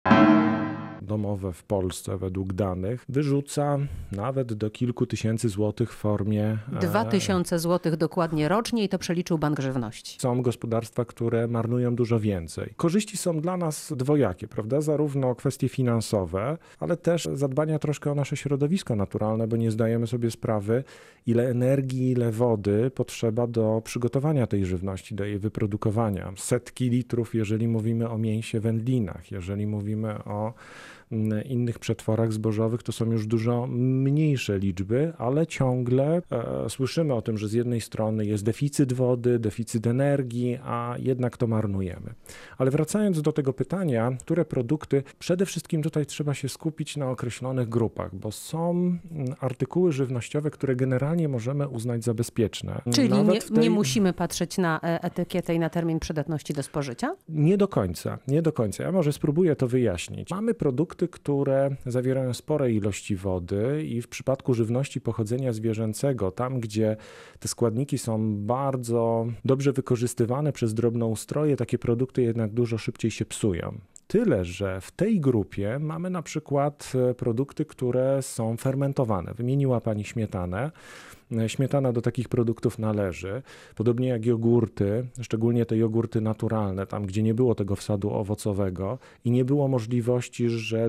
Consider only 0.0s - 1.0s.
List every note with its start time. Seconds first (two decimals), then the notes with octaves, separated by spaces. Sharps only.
0.06 F#2
0.11 A2
0.16 D#3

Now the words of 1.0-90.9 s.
domowe w Polsce według danych wyrzuca nawet do kilku tysięcy złotych w formie... E, Dwa tysiące złotych dokładnie rocznie i to przeliczył Bank Żywności. Są gospodarstwa, które marnują dużo więcej. Korzyści korzyści są dla nas dwojakie, prawda? Zarówno kwestie finansowe, ale też zadbania troszkę o nasze środowisko naturalne, bo nie zdajemy sobie sprawy, ile energii, ile wody potrzeba do przygotowania tej żywności, do jej wyprodukowania. Setki litrów, jeżeli mówimy o mięsie, wędlinach, jeżeli mówimy o innych przetworach zbożowych to są już dużo mniejsze liczby, ale ciągle e, słyszymy o tym, że z jednej strony jest deficyt wody, deficyt energii, a jednak to marnujemy. Ale wracając do tego pytania, które produkty, przede wszystkim tutaj trzeba się skupić na określonych grupach, bo są artykuły żywnościowe, które generalnie możemy uznać za bezpieczne. Czyli nie, tej... nie, musimy patrzeć na e, etykietę i na termin przydatności do spożycia? Nie do końca, nie do końca. Ja może spróbuję to wyjaśnić. Mamy produkty, produkty, które zawierają spore ilości wody i w przypadku żywności pochodzenia zwierzęcego, tam gdzie te składniki są bardzo dobrze wykorzystywane przez drobnoustroje, takie produkty jednak dużo szybciej się psują. Tyle, że w tej grupie mamy na przykład e, produkty, które są fermentowane. Wymieniła Pani śmietanę. Śmietana do takich produktów należy, podobnie jak jogurty, szczególnie te jogurty naturalne, tam gdzie nie było tego wsadu owocowego i nie było możliwości, że